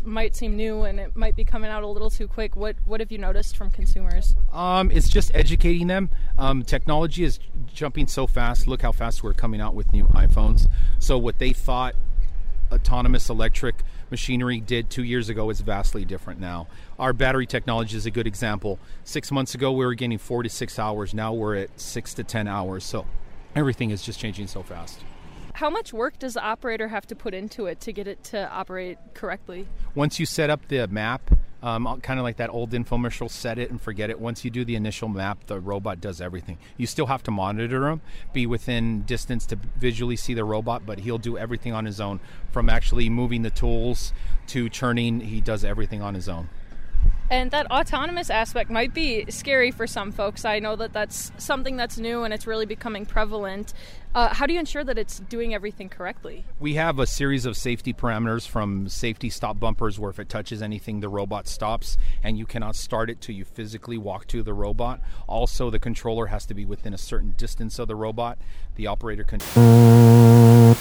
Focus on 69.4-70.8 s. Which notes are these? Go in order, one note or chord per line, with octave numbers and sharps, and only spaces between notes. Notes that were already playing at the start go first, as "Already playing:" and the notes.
A#2